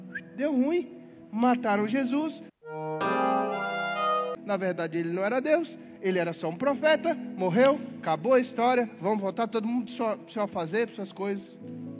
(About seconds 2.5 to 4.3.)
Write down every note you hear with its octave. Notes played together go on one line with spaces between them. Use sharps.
D#3 A#4
G3 A3 C4 G#4
E3 F5
D#5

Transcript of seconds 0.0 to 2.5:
deu ruim. Mataram Jesus.